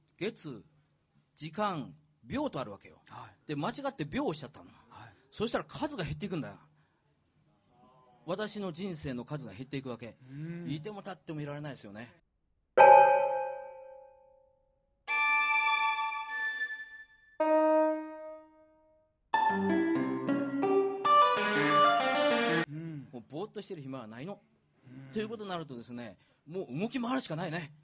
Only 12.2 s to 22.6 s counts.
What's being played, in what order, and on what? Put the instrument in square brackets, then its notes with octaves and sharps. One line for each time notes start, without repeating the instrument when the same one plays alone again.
[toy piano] C5 C#5 G#5 A5
[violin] A5 D6
A6
[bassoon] D#4
[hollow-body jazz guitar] A5
G2
E4
C3
C#4
G4
[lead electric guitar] D5
B4
G#3
D3
D5
F5
C4
D4
A#3
E3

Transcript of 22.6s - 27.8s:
うん。もうぼーっとしてる暇はないの。うん。ということになるとですねもう動き回るしかないね。